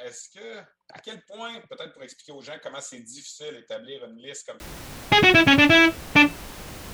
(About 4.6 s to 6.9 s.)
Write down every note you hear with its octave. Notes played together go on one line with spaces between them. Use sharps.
G#4
F#4
E4
C#4
D4
E4
D4